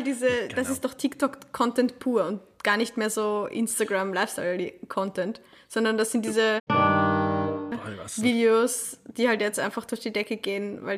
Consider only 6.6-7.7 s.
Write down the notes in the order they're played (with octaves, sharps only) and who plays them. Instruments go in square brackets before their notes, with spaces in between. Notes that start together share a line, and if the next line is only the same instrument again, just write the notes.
[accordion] G2 D#3 [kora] D4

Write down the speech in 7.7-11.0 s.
Boah, Videos, die halt jetzt einfach durch die Decke gehen, weil